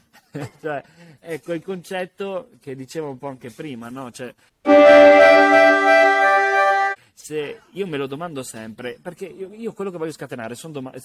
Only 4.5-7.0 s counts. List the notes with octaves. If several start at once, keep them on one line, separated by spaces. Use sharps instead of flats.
D4 G4
E5 G5
G4
E5 G5
G4
E5 G5
G4
E5 G5
G4
D5 G5
G4
D5 G5
G4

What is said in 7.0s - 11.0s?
se io me lo domando sempre, perché io, io quello che voglio scatenare, son doma-